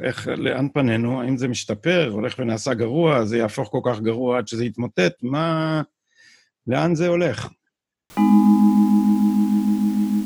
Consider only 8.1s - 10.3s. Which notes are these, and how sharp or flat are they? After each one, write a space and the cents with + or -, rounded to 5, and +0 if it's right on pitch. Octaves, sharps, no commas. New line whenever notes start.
G#3 +0 B3 +35 D#4 +0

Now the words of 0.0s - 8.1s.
איך, לאן פנינו? האם זה משתפר, הולך ונעשה גרוע, זה יהפוך כל כך גרוע עד שזה יתמוטט? מה... לאן זה הולך?